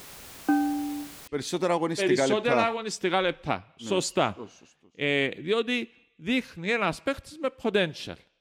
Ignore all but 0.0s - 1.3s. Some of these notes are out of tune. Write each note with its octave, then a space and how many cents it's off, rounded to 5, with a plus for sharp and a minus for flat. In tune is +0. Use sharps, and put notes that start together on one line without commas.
D4 -15